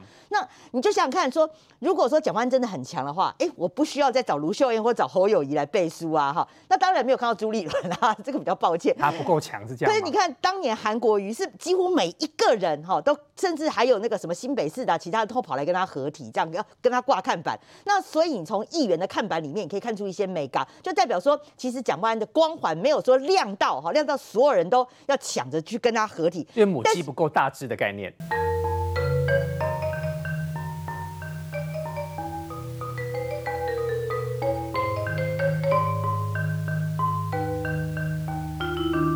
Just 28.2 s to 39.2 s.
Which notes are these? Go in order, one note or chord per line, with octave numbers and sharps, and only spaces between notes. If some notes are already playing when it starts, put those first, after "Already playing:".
Already playing: E3
F2 A#4
F2
C#3 B4
E3 C#5
F#2 D#5
D#5
D#3
D#5
D#3
F#2
F#2
D#3
D#3 D5
D#5
F#2
D5
E2
B2
B2
B4
E2 C5
D5
E2 B4
A#4
B2
A4
B2 B4
E2 C#5
G#2 C5
D#5
D#3
C5
D#3 C#5
C#5
G#2 D5
G#2
D#3
D#3
G#2
D#2 B4
D#3
D#3
D#2
D#2 F4
E4
D#3 D4